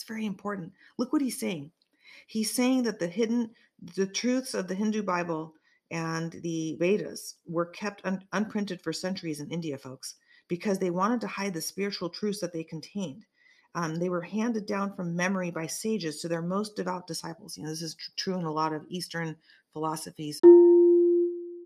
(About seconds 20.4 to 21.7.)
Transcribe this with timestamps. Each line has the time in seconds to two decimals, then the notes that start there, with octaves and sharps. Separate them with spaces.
20.43 F4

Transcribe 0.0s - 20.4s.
very important. Look what he's saying. He's saying that the hidden, the truths of the Hindu Bible and the Vedas were kept un- unprinted for centuries in India, folks, because they wanted to hide the spiritual truths that they contained. Um, they were handed down from memory by sages to their most devout disciples. You know, this is tr- true in a lot of Eastern philosophies